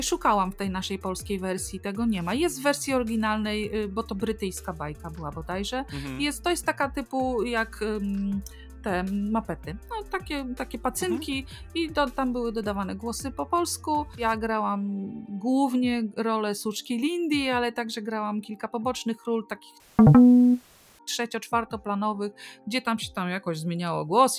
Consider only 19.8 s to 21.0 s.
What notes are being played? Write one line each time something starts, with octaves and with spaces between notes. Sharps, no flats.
A3
D3
B3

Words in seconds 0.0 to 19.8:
Szukałam w tej naszej polskiej wersji, tego nie ma. Jest w wersji oryginalnej, y, bo to brytyjska bajka była bodajże. Mhm. Jest, to jest taka typu jak te mapety. No, takie, takie pacynki i do, tam były dodawane głosy po polsku. Ja grałam głównie rolę suczki Lindy, ale także grałam kilka pobocznych ról, takich